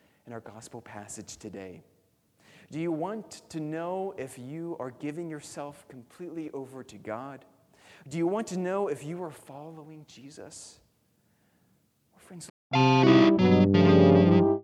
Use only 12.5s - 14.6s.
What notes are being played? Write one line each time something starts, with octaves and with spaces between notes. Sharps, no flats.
C3 F5 A5
G3 D#4 E4 F#4
G2 B2 F#3
C#3 F3 G3 A3
G#2 E4 G4